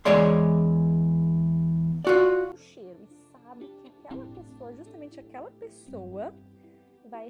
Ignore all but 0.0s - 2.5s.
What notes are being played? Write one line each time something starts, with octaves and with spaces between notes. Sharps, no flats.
E2 G#3 G#4 C#5 D5 C6
F4 F#4 D5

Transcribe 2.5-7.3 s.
o cheiro e sabe que aquela pessoa, justamente aquela pessoa, vai